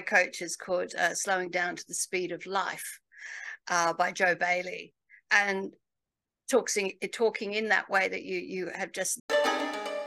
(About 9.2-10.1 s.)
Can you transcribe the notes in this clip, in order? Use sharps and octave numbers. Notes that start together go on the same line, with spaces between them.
A4 C#5 D5
C4 D#4 G4 G#4
D4
G#3
D5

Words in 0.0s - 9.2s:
coaches called uh, Slowing Down to the Speed of Life uh, by Joe Bailey. And talking talking in that way that you you have just